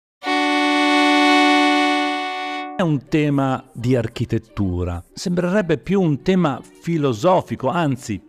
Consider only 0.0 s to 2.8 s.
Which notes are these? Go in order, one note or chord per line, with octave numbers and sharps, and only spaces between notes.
D4 F#4